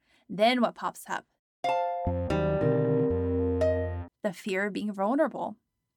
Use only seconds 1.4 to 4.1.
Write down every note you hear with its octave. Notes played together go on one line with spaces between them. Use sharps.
C5 F5 A5
F2
D#2 D#3 F#3 G3
B2 D3 D#3 C4 A#4
F2
D#5